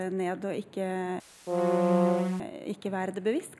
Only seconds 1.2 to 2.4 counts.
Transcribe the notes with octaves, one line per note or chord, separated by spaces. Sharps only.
F3 F#3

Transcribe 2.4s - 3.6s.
ikke være det bevisst?